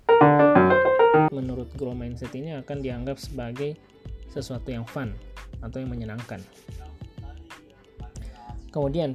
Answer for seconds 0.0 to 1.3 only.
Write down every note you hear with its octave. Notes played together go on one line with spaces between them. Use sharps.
A#4
D3
D4
F#2
C5
C5
A#4
D#3